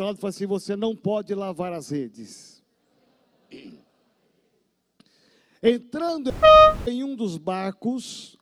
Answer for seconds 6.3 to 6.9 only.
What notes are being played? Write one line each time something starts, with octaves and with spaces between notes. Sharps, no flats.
D#5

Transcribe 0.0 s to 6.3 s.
lado e fala assim: você não pode lavar as redes. Entrando